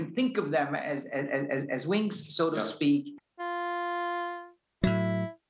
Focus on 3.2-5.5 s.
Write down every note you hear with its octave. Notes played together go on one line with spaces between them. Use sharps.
F4
A2 F#3 E4